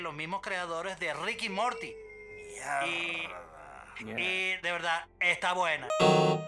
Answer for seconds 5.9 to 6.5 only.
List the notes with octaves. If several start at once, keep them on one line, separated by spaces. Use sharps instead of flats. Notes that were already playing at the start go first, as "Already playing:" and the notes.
Already playing: D#5
F2 D#3 F#3